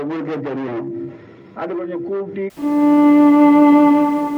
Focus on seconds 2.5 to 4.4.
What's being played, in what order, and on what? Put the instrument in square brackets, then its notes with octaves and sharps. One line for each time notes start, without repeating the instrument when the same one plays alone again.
[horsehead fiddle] D4